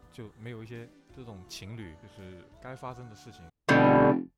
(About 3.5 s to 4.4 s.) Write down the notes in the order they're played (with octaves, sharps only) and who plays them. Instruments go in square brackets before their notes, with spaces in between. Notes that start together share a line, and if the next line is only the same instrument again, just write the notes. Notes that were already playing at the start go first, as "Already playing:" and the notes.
[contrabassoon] F1 [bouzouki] B2 D3 G3